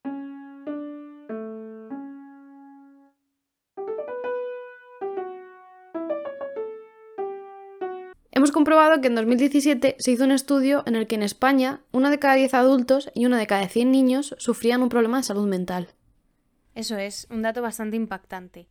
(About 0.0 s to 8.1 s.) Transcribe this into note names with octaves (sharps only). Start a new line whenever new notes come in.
C#4
D4
A3
C#4
G4
A4
D5
B4
B4
G4
F#4
E4
D5
C#5
C#5
A4
G4
F#4